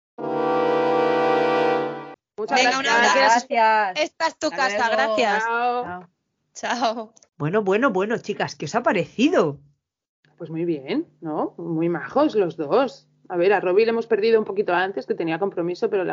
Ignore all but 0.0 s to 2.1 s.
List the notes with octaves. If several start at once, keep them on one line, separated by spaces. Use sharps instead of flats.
D3 D#3 A#3 E4 G4 B4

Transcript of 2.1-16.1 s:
Muchas Venga, gracias. Gracias. Esta es tu Hasta casa, luego. gracias. Chao. Chao. Chao. Bueno, bueno, bueno, chicas, ¿qué os ha parecido? Pues muy bien, ¿no? Muy majos los dos. A ver, a Robbie le hemos perdido un poquito antes, que tenía compromiso, pero le